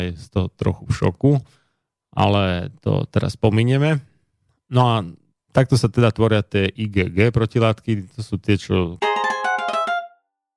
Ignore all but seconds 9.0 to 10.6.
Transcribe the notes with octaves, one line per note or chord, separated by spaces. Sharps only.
G#4 C5 D#5 A#5
A#5
A5
G#5
F#5
F5
D#5
E5
F5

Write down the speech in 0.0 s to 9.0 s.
a je z toho trochu v šoku, ale to teraz pominieme. No a Takto sa teda tvoria tie IgG protilátky, to sú tie, čo